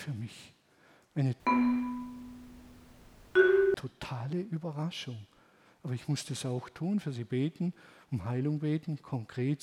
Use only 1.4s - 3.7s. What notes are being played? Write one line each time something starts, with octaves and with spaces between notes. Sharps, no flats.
B3
F#4 G4